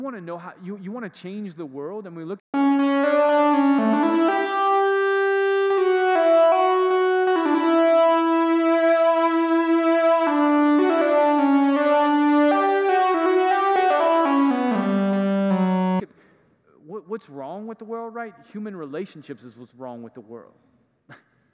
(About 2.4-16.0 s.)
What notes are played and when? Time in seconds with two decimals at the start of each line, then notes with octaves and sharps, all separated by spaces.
2.54 C#4
2.79 C#4
3.04 D4
3.29 D4
3.53 C#4
3.78 A3
3.93 D4
4.03 E4
4.28 G4
5.70 G4
5.78 F#4
6.15 E4
6.52 F#4
6.90 F#4
7.27 F#4
7.36 E4
7.46 D4
7.54 E4
10.27 D4
10.79 F#4
10.90 E4
11.01 D4
11.39 C#4
11.76 D4
12.51 G4
12.89 F#4
13.14 E4
13.26 F#4
13.51 G4
13.76 F#4
13.90 D4
14.00 E4
14.25 C#4
14.51 B3
14.71 A3
14.75 G3
15.13 G3
15.50 F#3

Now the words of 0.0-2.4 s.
want to know how, you, you want to change the world, and we look